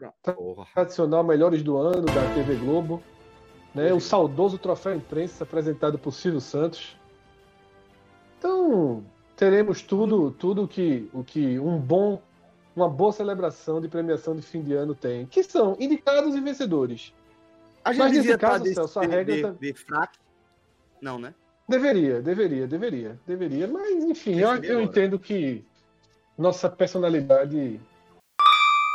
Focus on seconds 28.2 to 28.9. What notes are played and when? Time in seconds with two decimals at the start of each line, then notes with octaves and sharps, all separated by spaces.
28.39 D6
28.46 D#6
28.52 D7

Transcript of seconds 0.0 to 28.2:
Porra. tradicional Melhores do Ano da TV Globo. Né? O saudoso troféu imprensa apresentado por Silvio Santos. Então, teremos tudo, tudo que, o que um bom, uma boa celebração de premiação de fim de ano tem, que são indicados e vencedores. A gente Mas nesse caso, Celso, a regra de, tá... de fraco? Não, né? Deveria, deveria, deveria, deveria. Mas, enfim, eu, eu entendo que nossa personalidade